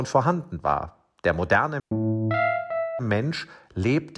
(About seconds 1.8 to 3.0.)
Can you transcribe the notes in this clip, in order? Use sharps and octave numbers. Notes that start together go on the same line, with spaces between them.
A2
E5 F5
E5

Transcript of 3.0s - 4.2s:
Mensch lebt